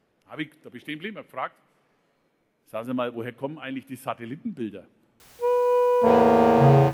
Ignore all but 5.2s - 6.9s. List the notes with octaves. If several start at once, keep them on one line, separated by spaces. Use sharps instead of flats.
B4
E2 A2 A#3
C#3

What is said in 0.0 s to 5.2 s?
Hab ich, da bin ich habe gefragt, sagen Sie mal, woher kommen eigentlich die Satellitenbilder?